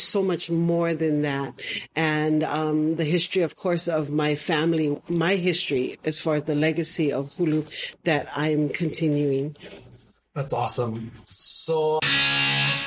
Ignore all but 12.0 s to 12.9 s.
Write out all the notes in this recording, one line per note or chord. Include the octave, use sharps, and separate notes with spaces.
C#2 C#4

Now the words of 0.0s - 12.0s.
so much more than that. And um, the history of course of my family my history as far as the legacy of hulu that i'm continuing That's awesome. So,